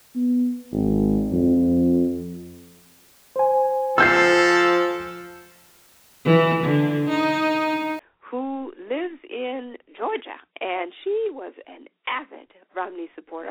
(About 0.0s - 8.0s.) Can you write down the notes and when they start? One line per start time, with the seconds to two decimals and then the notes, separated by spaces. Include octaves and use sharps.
0.15 B3
0.72 G#1
1.32 F2
3.36 C5 G#5
3.98 F3 A4 E6 G6 C7
6.25 E3
6.63 D3
7.09 D#4